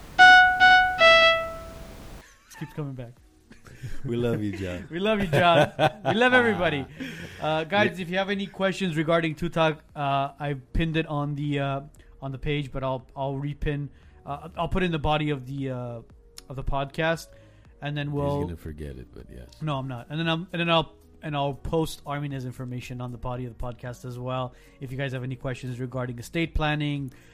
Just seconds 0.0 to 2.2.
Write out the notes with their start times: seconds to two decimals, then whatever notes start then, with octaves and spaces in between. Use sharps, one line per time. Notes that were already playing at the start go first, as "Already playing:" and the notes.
0.19 F#5
0.61 F#5
1.01 E5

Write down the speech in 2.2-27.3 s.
just keeps coming back. we love you, John. We love you, John. we love everybody. Uh, guys, if you have any questions regarding Tutak, uh, I pinned it on the uh, on the page, but I'll I'll repin. Uh, I'll put in the body of the uh, of the podcast, and then we'll. gonna forget it, but yes. No, I'm not. And then I'm and then I'll and I'll post Armina's information on the body of the podcast as well. If you guys have any questions regarding estate planning,